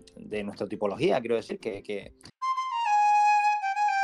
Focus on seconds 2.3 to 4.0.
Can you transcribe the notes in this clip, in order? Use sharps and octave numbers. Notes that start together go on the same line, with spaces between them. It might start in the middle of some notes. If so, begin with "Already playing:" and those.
C6
C6
A#5
G#5
G5
G#5
G5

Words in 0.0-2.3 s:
de nuestra tipología. Quiero decir que, que,